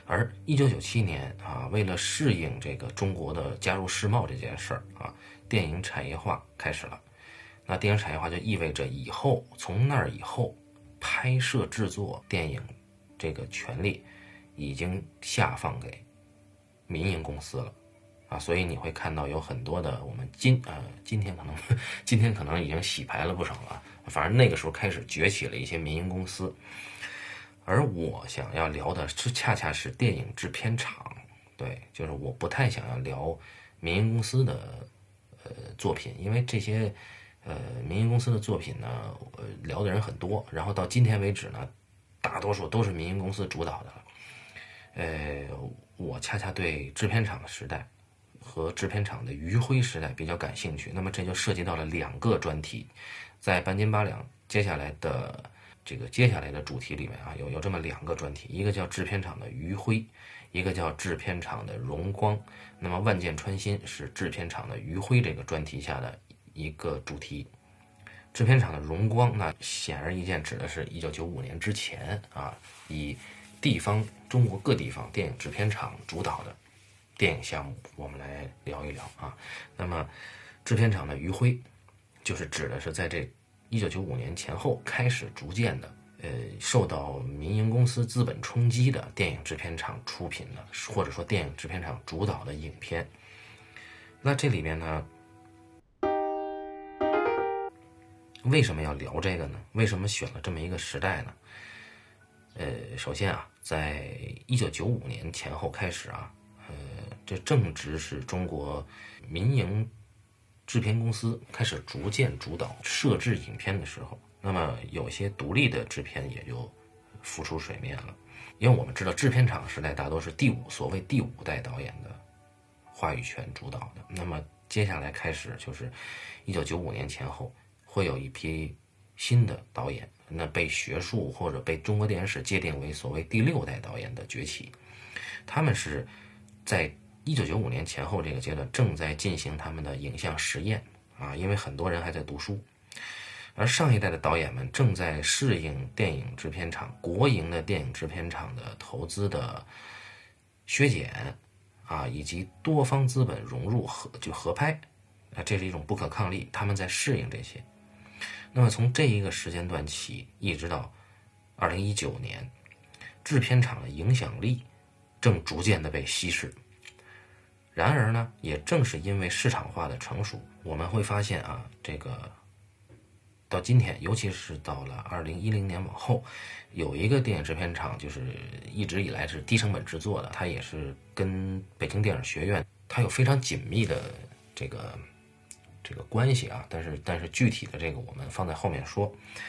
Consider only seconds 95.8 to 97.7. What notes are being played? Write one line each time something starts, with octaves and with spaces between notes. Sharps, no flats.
D#4 G4
D#4 G4
F4 G#4
G4 A#4
G4 A#4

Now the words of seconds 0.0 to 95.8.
而一九九七年啊，为了适应这个中国的加入世贸这件事儿啊，电影产业化开始了。那电影产业化就意味着以后从那儿以后，拍摄制作电影这个权利已经下放给民营公司了，啊，所以你会看到有很多的我们今呃今天可能今天可能已经洗牌了不少了，反正那个时候开始崛起了一些民营公司，而我想要聊的是恰恰是电影制片厂，对，就是我不太想要聊民营公司的呃作品，因为这些。呃，民营公司的作品呢，呃，聊的人很多，然后到今天为止呢，大多数都是民营公司主导的。呃，我恰恰对制片厂的时代和制片厂的余晖时代比较感兴趣，那么这就涉及到了两个专题，在半斤八两接下来的这个接下来的主题里面啊，有有这么两个专题，一个叫制片厂的余晖，一个叫制片厂的荣光。那么万箭穿心是制片厂的余晖这个专题下的。一个主题，制片厂的荣光，那显而易见指的是一九九五年之前啊，以地方中国各地方电影制片厂主导的电影项目，我们来聊一聊啊。那么，制片厂的余晖，就是指的是在这一九九五年前后开始逐渐的，呃，受到民营公司资本冲击的电影制片厂出品的，或者说电影制片厂主导的影片。那这里面呢？